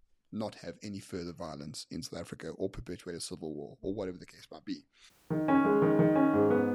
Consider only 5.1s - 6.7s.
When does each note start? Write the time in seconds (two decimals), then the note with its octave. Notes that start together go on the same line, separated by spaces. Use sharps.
5.30 D#3
5.48 C#4
5.65 G#3
5.82 D#3
5.99 D#3
6.16 C#4
6.33 G#2
6.50 B3